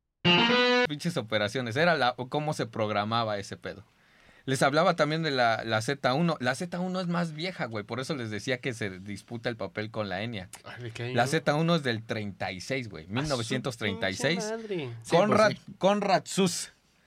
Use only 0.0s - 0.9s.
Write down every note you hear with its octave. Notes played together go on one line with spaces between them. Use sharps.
F3
A#3
B3